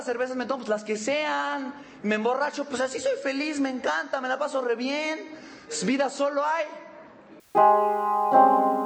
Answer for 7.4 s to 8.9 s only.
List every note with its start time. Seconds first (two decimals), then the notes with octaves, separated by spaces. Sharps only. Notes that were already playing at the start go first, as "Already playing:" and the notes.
7.55 G#3 G4 G#4
8.31 G3 G#3 C4 C#4